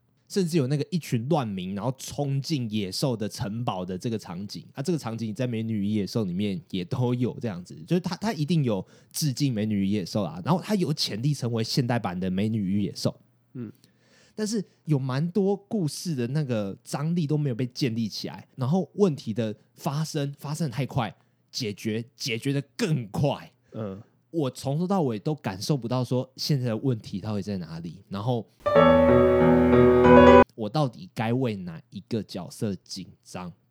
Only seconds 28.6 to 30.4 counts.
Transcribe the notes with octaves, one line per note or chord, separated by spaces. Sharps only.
D5
E2 A4 C#5
B2
E2
B2
E2 B4
C#5
G4 B4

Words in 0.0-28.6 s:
甚至有那个一群乱民，然后冲进野兽的城堡的这个场景啊，这个场景在《美女与野兽》里面也都有这样子， 就是他他一定有致敬《美女与野兽》啊，然后他有潜力成为现代版的《美女与野兽》。嗯，但是有蛮多故事的那个张力都没有被建立起来，然后问题的发生发生的太快，解决解决的更快。嗯，我从头到尾都感受不到说现在的问题到底在哪里，然后。